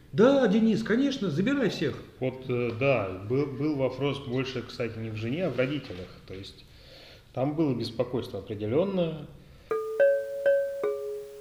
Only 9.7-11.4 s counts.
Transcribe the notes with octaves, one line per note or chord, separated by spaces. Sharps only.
A4
C#5
C#5
G#4